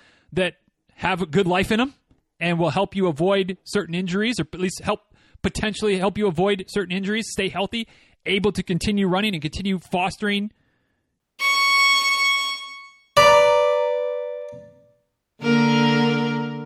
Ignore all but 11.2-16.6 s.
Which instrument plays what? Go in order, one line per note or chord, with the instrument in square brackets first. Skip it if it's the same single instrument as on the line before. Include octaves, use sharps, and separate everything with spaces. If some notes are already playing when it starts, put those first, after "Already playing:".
[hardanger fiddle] C#6
[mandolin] B4 A#5 D6 [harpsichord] D5
[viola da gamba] D3 A#3 A#4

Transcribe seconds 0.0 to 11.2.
that have a good life in them and will help you avoid certain injuries or at least help potentially help you avoid certain injuries, stay healthy, able to continue running and continue fostering